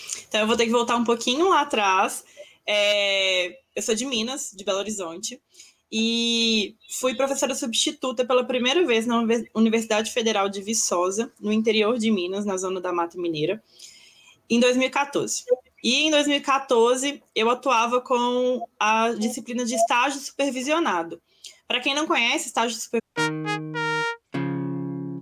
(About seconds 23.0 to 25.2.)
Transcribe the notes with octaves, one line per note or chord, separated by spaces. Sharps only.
D#3 A#4
G#4
A#4
C#3 F3